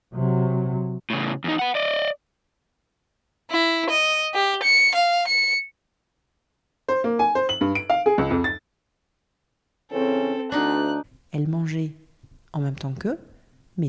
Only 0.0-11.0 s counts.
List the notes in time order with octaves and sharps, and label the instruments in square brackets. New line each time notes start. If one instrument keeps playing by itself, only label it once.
[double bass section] C3 F#3
[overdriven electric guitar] A2 C#3
E2 D#4
B4 F#5
D5 D#5
[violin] E4
D#5
G4
C#7
F5
C#7
[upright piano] C5
A#3
G#5
C5
F#7
G2
D7
F5
G#4
C#2
F2
A6
[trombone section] C#3 E3 C#4 [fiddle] C4 A4
[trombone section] D2 [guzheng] D4 D#4 [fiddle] F#6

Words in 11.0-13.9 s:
Elle mangeait en même temps qu'eux, mais